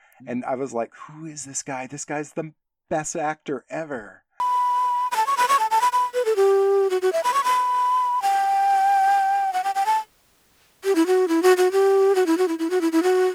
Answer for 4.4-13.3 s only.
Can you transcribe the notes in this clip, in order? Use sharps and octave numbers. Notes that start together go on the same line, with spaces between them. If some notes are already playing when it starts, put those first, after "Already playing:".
Already playing: B5
B5
A5
C#6
B5
C#6
A5
A5
B5
B5
B4
A4
G4
F#4
F#4
E5
B5
C#6
B5
G5
F#5
G5
G5
A5
G4
E4
F#4
E4
F#4
F#4
G4
F#4
E4
F#4
E4
E4
F#4
E4
E4
F#4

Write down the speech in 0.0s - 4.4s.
And I was like, who is this guy? This guy's the best actor ever.